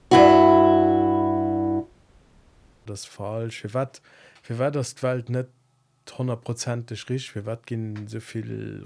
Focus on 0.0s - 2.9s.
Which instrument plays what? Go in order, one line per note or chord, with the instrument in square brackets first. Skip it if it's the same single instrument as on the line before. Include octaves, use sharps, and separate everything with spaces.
[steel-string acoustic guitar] G2 E4 F#4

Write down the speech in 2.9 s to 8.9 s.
das falsch? Wie wat wie war das Welt net hundertprozentig rich wie wat gin soviel